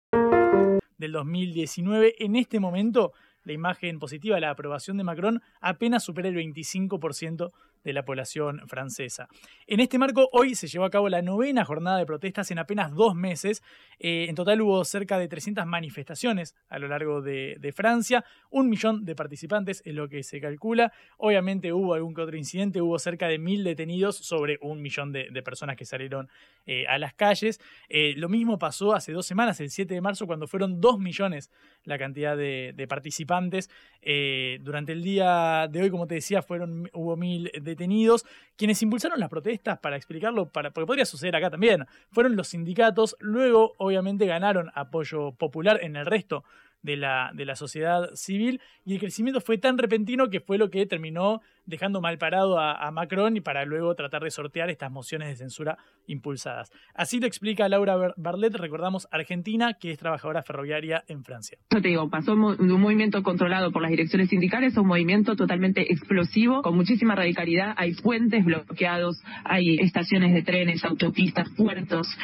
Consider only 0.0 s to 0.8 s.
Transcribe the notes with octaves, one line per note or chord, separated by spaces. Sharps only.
A#3
F4
G3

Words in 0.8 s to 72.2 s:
del 2019. En este momento, la imagen positiva de la aprobación de Macron apenas supera el 25% de la población francesa. En este marco, hoy se llevó a cabo la novena jornada de protestas en apenas dos meses. Eh, en total hubo cerca de 300 manifestaciones a lo largo de, Francia, un millón de participantes es lo que se calcula. Obviamente hubo algún que otro incidente, hubo cerca de mil detenidos sobre un millón de, personas que salieron eh, a las calles. Eh, lo mismo pasó hace dos semanas, el 7 de marzo, cuando fueron dos millones la cantidad de, participantes. durante el día de hoy, como te decía, fueron, hubo mil detenidos. Quienes impulsaron las protestas, para explicarlo, para, porque podría suceder acá también, fueron los sindicatos. Luego, obviamente, ganaron apoyo popular en el resto de la, de la sociedad civil y el crecimiento fue tan repentino que fue lo que terminó dejando mal parado a, Macron y para luego tratar de sortear estas mociones de censura impulsadas. Así lo explica Laura Barlet, recordamos Argentina, que es trabajadora ferroviaria en Francia. Yo te digo, pasó de un movimiento controlado por las direcciones sindicales a un movimiento totalmente explosivo, con muchísima radicalidad. Hay puentes bloqueados, hay estaciones de trenes, autopistas, puertos,